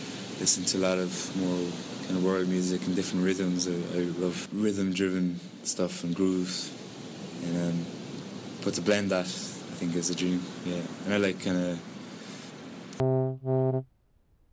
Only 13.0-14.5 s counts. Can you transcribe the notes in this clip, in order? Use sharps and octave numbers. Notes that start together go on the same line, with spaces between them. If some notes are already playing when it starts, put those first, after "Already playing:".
Already playing: C3
C3
C3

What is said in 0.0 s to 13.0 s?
listening to a lot of more kind of world music and different rhythms. I, I love rhythm-driven stuff and grooves, and um, but to blend that, I think is a dream. Yeah, and I like kind of.